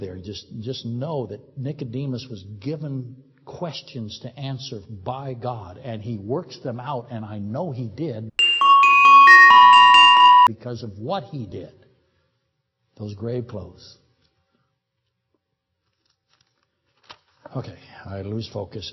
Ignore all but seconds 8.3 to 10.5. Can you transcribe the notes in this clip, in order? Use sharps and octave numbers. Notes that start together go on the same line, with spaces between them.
F7
C#6
D#7
C#6
A#6
B5
F7
F7
B5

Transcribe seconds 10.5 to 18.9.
because of what he did. Those grave clothes. Okay, I lose focus